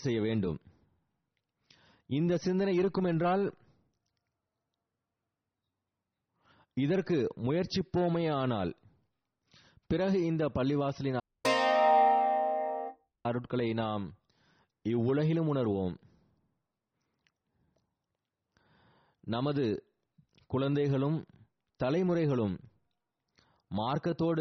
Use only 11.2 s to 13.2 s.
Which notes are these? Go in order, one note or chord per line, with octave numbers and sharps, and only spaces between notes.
A#3 C4 D#4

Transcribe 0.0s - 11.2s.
செய்ய வேண்டும். இந்த சிந்தனை இருக்கும் என்றால் இதற்கு முயற்சிப்போமே ஆனால் பிறகு இந்த பள்ளிவாசலின்